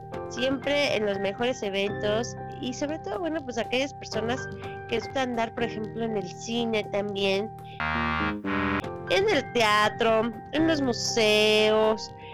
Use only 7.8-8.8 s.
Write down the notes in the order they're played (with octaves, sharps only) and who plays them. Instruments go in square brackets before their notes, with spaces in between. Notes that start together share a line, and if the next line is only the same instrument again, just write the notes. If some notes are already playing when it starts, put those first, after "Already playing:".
Already playing: [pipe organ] D#2 D#3 A#3
[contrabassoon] A#2
G#2
[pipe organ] E2 B2 G#3 [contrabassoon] G2